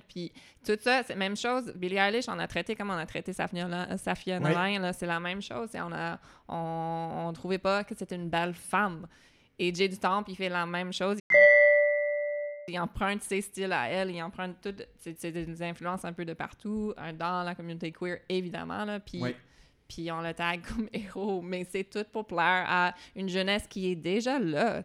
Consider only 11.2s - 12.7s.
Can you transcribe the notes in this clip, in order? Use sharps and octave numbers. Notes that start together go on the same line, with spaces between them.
D5 B6 C7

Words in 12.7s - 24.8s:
Il emprunte ses styles à elle. Il emprunte toutes des influences un peu de partout, euh, dans la communauté queer, évidemment. Là, puis, on le tag comme héros. Mais c'est tout pour plaire à une jeunesse qui est déjà là.